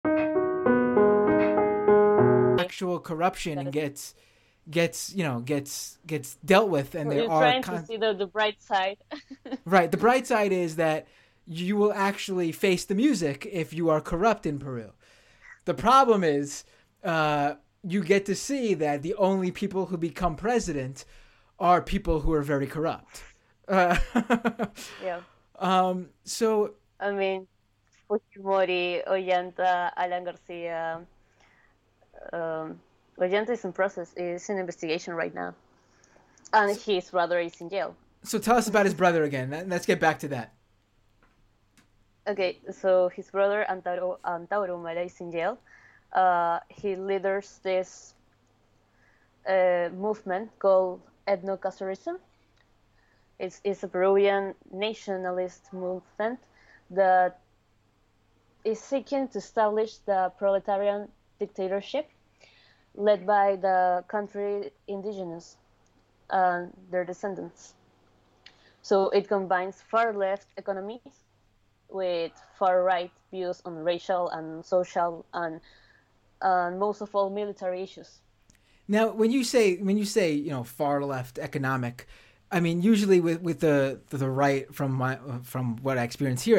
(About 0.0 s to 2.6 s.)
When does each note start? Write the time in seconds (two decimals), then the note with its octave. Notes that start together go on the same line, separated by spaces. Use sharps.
0.05 D#4
0.35 F#4
0.66 B3
0.96 G#3
1.27 D#4
1.57 G#4
1.88 G#3
2.18 B2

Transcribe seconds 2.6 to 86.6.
actual corruption gets gets you know gets gets dealt with, and there are trying con- to see the, the bright side. right, the bright side is that you will actually face the music if you are corrupt in Peru. The problem is uh, you get to see that the only people who become president are people who are very corrupt. Uh, yeah. Um, so. I mean, Fujimori, Ollanta, Alan Garcia. Um, Ollanta is in process, is in investigation right now. And his brother is in jail. So tell us about his brother again. Let's get back to that. Okay, so his brother Antauro, Antauro is in jail. Uh, he leaders this uh, movement called Ethno-Cacerism. It's, it's a Peruvian nationalist movement that is seeking to establish the proletarian dictatorship led by the country indigenous and their descendants. So it combines far left economies with far right views on racial and social and and most of all military issues. Now, when you say when you say you know far left economic, I mean usually with with the the right from my from what I experience here